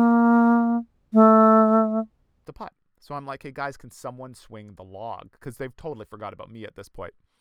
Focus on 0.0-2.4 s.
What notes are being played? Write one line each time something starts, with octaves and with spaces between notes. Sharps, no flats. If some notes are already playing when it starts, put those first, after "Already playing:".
Already playing: A#3
A3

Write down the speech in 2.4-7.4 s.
to putt. So I'm like, hey guys, can someone swing the log? Because they've totally forgot about me at this point.